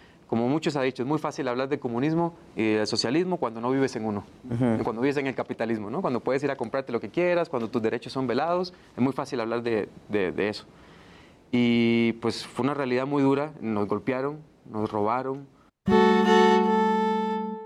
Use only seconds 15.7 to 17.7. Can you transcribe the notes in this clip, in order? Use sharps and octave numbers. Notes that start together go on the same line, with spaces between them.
G3 A3 F#4 A4
F#4 A4
A4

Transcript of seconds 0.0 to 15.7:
como muchos ha dicho, es muy fácil hablar de comunismo y de socialismo cuando no vives en uno, cuando vives en el capitalismo, ¿no? cuando puedes ir a comprarte lo que quieras, cuando tus derechos son velados, es muy fácil hablar de, de- de eso. Y pues fue una realidad muy dura, nos golpearon, nos robaron,